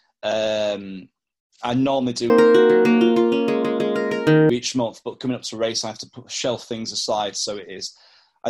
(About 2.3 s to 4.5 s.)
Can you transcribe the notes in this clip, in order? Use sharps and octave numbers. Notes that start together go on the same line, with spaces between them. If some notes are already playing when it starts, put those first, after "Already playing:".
Already playing: A#3 C4 D#4 C5
A#4
F#4
F#3
A#3
F4
F4
C#4
G#3
G#3
G#3
A#4
A#4
D#3